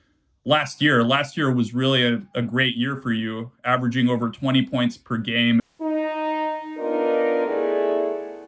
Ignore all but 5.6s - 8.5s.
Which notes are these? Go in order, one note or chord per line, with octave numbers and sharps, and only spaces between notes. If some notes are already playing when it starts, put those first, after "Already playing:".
D#4
B3 D4 D#4 F4 A#4
E2 A3 B3 E4 G#4 D5